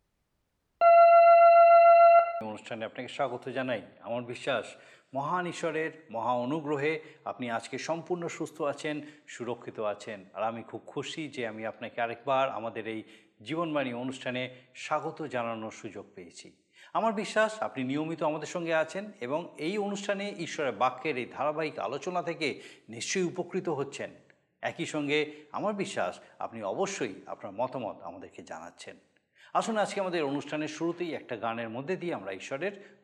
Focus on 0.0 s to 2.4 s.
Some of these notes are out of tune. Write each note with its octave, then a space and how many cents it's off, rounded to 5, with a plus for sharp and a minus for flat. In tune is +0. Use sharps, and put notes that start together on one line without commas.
F5 -45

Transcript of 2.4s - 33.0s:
অনুষ্ঠানে আপনাকে স্বাগত জানাই। আমার বিশ্বাস, মহান ঈশ্বরের মহা অনুগ্রহে আপনি আজকে সম্পূর্ণ সুস্থ আছেন, সুরক্ষিত আছেন। আর আমি খুব খুশি যে আমি আপনাকে আরেকবার আমাদের এই জীবনবাণী অনুষ্ঠানে স্বাগত জানানোর সুযোগ পেয়েছি। আমার বিশ্বাস, আপনি নিয়মিত আমাদের সঙ্গে আছেন এবং এই অনুষ্ঠানে ঈশ্বরের বাক্যের এই ধারাবাহিক আলোচনা থেকে নিশ্চয়ই উপকৃত হচ্ছেন। একই সঙ্গে, আমার বিশ্বাস, আপনি অবশ্যই আপনার মতামত আমাদেরকে জানাচ্ছেন। আসুন আজকে আমাদের অনুষ্ঠানের শুরুতেই একটা গানের মধ্যে দিয়ে আমরা ঈশ্বরের